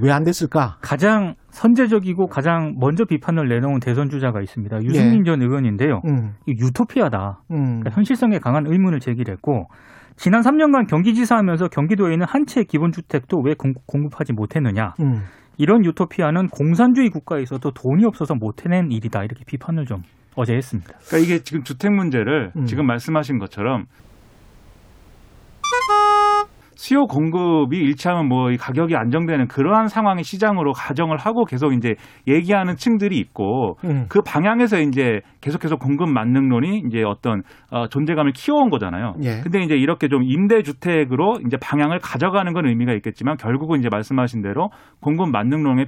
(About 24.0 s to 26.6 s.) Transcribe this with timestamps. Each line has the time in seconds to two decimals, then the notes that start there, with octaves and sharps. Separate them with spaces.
25.64 D6
25.72 B4
25.81 C6
25.89 G#4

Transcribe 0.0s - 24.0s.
왜안 됐을까? 가장 선제적이고 가장 먼저 비판을 내놓은 대선 주자가 있습니다. 유승민 전 의원인데요. 음, 유토피아다. 음, 그러니까 현실성에 강한 의문을 제기했고 지난 3년간 경기지사 하면서 경기도에 있는 한채 기본주택도 왜 공- 공급하지 못했느냐. 음. 이런 유토피아는 공산주의 국가에서도 돈이 없어서 못 해낸 일이다. 이렇게 비판을 좀 어제 했습니다. 그러니까 이게 지금 주택 문제를 음. 지금 말씀하신 것처럼